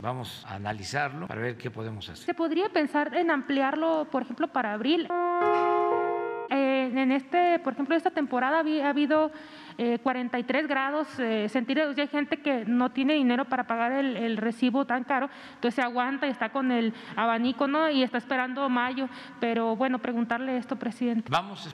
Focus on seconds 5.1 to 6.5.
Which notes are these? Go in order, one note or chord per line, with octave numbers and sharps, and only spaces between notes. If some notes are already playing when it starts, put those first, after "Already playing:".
Already playing: F4
G#4
A#4